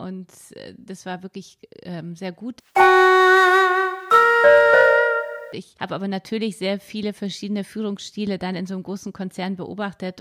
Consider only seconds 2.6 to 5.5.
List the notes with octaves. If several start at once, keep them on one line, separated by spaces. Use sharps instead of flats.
F#4 G5 A5
A#4 E6
D5
C5 D#5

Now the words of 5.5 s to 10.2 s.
Ich habe aber natürlich sehr viele verschiedene Führungsstile dann in so einem großen Konzern beobachtet